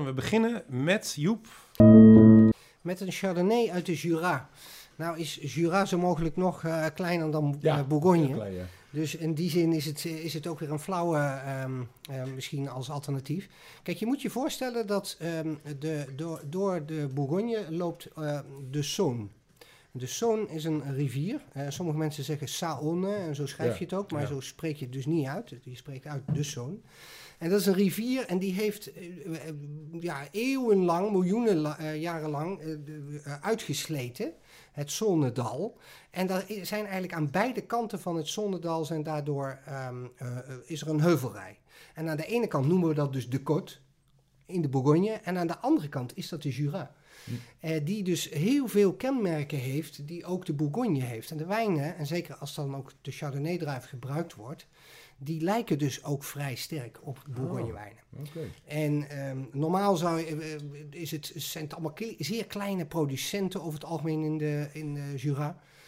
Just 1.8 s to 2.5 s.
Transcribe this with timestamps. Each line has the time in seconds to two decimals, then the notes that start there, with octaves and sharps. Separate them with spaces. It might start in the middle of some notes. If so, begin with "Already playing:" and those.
Already playing: A2 D#5
1.94 A3
2.16 A2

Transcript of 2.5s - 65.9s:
Met een Chardonnay uit de Jura. Nou is Jura zo mogelijk nog eh, kleiner dan Ja, eh, Bourgogne. Klein, ja. Dus in die zin is het, is het ook weer een flauwe, ehm, eh, misschien als alternatief. Kijk, je moet je voorstellen dat ehm, de, door, door de Bourgogne loopt eh, de Saône. De Saône is een rivier. Eh, sommige mensen zeggen Saône en zo schrijf Ja, je het ook, maar zo spreek je het dus niet uit. Je spreekt uit de Saône. En dat is een rivier en die heeft eh, eh, ja, eeuwenlang, miljoenen la- eh, jaren lang uitgesleten. Het Zonnedal. En daar zijn eigenlijk aan beide kanten van het Zonnedal zijn daardoor ehm, eh, eh, is er een heuvelrij. En aan de ene kant noemen we dat dus de Côte in de Bourgogne. En aan de andere kant is dat de Jura. Eh, die dus heel veel kenmerken heeft die ook de Bourgogne heeft. En de wijnen, en zeker als dan ook de Chardonnay-druif gebruikt wordt, die lijken dus ook vrij sterk op Bourgogne-wijnen. Oké. En ehm, normaal zou, eh, is het, zijn het allemaal zeer kleine producenten over het algemeen in de, in de Jura.